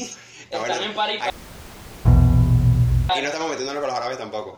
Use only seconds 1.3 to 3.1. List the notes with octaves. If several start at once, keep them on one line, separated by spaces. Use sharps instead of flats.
A#1 E2 B2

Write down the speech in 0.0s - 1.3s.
No, están en par y par.